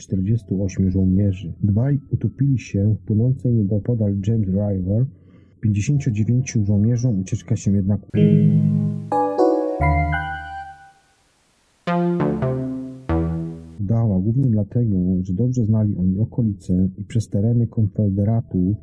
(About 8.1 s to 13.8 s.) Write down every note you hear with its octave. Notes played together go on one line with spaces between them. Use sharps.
A2 D#3 E3 G#3
D4 B4 D5 G#5
D#4 E4 F#4 B4 C#5
D#2 D3 F5 B5 C7
G5 F#6 G6
F3
D2
C3
E2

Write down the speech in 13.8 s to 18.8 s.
udała, głównie dlatego, że dobrze znali oni okolice i przez tereny konfederatów